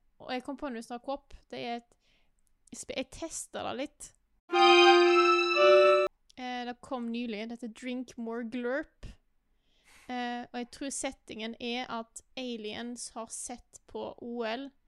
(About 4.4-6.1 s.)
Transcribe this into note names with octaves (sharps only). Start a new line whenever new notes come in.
F4 G5 D#6 G6
E6
F#4 D5